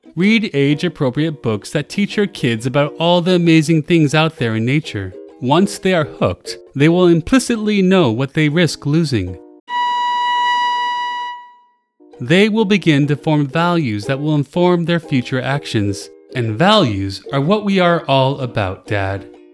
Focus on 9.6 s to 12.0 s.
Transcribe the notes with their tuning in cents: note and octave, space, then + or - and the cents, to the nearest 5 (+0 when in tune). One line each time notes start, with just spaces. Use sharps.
B5 -25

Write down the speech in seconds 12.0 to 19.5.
They will begin to form values that will inform their future actions. And values are what we are all about, Dad.